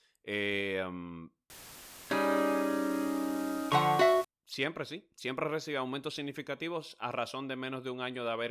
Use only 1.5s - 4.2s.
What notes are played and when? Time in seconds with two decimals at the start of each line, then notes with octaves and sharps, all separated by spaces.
2.11 G3 C#4 D#4 G#4
3.72 D3 F3 F#5 C#6
3.99 F#4 E5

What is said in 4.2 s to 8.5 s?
Siempre sí, siempre recibí aumentos significativos a razón de menos de un año de haber